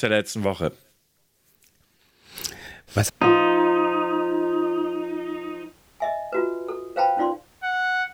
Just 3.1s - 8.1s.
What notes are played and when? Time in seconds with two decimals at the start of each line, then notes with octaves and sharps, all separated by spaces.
3.22 F3 D#4 F4
6.00 D#5 E5 G#5
6.32 F4 F#4 B4
6.68 A4
6.96 B4 C5 F5 G5 A5 B5
7.17 C#4 D#4 F4 D5 C6
7.63 F#5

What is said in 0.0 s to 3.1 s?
der letzten Woche? Was